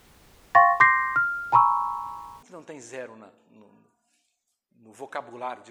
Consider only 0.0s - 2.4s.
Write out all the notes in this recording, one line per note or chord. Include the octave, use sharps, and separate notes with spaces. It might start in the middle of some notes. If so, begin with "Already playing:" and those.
F5 G5 C6 C#6 A6 A#6
C6 D6 G6 A#6 C7
F6
G#5 A#5 B5 C#6 E6